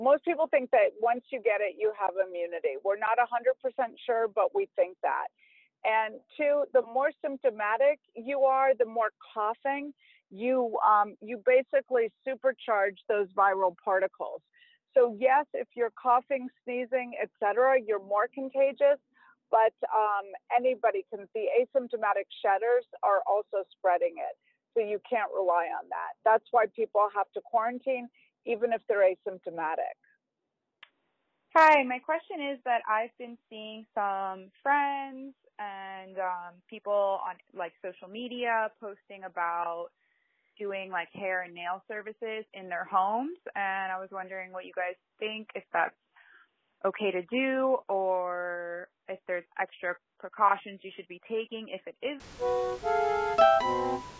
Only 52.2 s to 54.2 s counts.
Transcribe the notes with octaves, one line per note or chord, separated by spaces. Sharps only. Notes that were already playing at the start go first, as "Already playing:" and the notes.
F#4 B4
G#4 A4 F5
E5 G5
B2 C4 B5